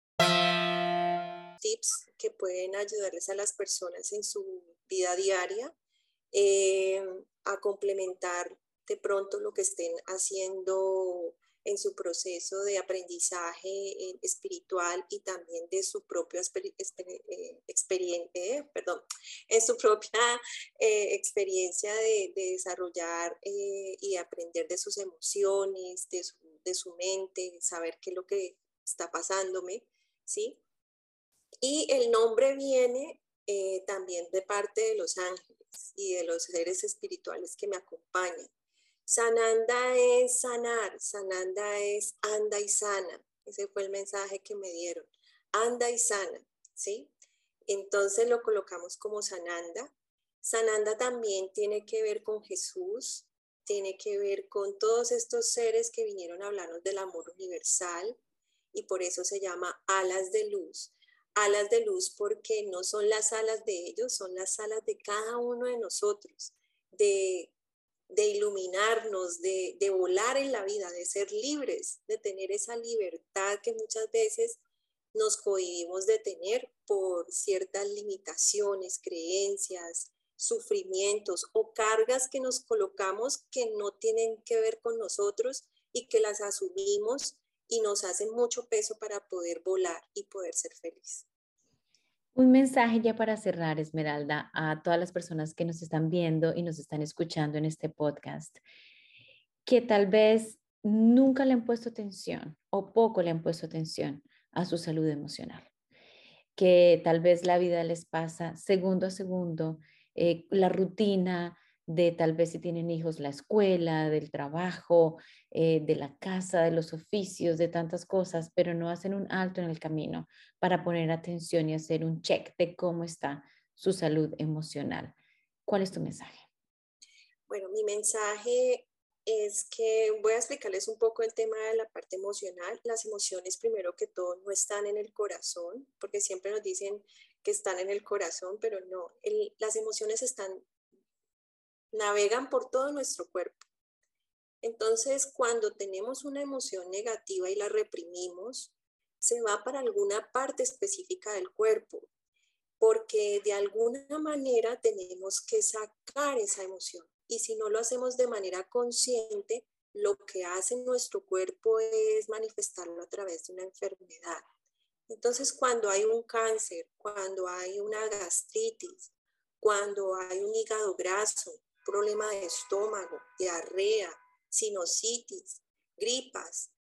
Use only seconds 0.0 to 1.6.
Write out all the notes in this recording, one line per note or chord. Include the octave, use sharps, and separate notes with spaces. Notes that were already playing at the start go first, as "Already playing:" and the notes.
F3 E5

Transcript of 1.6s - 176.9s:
tips que pueden ayudarles a las personas en su vida diaria eh, a complementar de pronto lo que estén haciendo en su proceso de aprendizaje eh, espiritual y también de su propia eh, experiencia, eh, perdón, en su propia experiencia de, desarrollar y aprender de sus emociones, de su, de su mente, saber qué es lo que está pasándome, ¿sí? Y el nombre viene también de parte de los ángeles y de los seres espirituales que me acompañan. Sananda es sanar, sananda es anda y sana. Ese fue el mensaje que me dieron. Anda y sana, ¿sí? Entonces lo colocamos como sananda. Sananda también tiene que ver con Jesús, tiene que ver con todos estos seres que vinieron a hablarnos del amor universal y por eso se llama alas de luz. Alas de luz porque no son las alas de ellos, son las alas de cada uno de nosotros, de de iluminarnos, de, volar en la vida, de ser libres, de tener esa libertad que muchas veces nos cohibimos de tener por ciertas limitaciones, creencias, sufrimientos o cargas que nos colocamos que no tienen que ver con nosotros y que las asumimos y nos hacen mucho peso para poder volar y poder ser feliz. Un mensaje ya para cerrar, Esmeralda, a todas las personas que nos están viendo y nos están escuchando en este podcast, que tal vez nunca le han puesto atención o poco le han puesto atención a su salud emocional, que tal vez la vida les pasa segundo a segundo, eh, la rutina, de tal vez si tienen hijos, la escuela, del trabajo, eh, de la casa, de los oficios, de tantas cosas, pero no hacen un alto en el camino para poner atención y hacer un check de cómo está su salud emocional. ¿Cuál es tu mensaje? Bueno, mi mensaje es que voy a explicarles un poco el tema de la parte emocional. Las emociones, primero que todo, no están en el corazón, porque siempre nos dicen que están en el corazón, pero no, las emociones están navegan por todo nuestro cuerpo. Entonces, cuando tenemos una emoción negativa y la reprimimos, se va para alguna parte específica del cuerpo, porque de alguna manera tenemos que sacar esa emoción. Y si no lo hacemos de manera consciente, lo que hace nuestro cuerpo es manifestarlo a través de una enfermedad. Entonces, cuando hay un cáncer, cuando hay una gastritis, cuando hay un hígado graso, problema de estómago, diarrea, sinusitis, gripas,